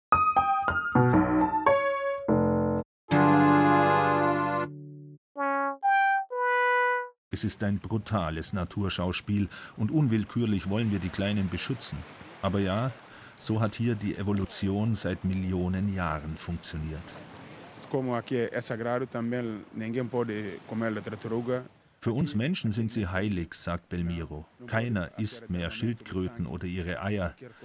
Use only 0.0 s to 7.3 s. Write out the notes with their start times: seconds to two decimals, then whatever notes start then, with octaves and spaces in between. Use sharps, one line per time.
0.12 D#6
0.36 G5
0.68 F6
0.95 B2
1.13 B1
1.41 A5
1.66 C#5
2.28 F1
3.11 G2 D3 F#3 D4 F4 G#4
5.37 C#4
5.83 G5
6.32 B4